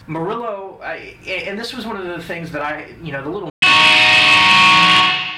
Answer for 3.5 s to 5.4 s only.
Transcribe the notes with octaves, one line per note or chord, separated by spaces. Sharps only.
D#4 F#4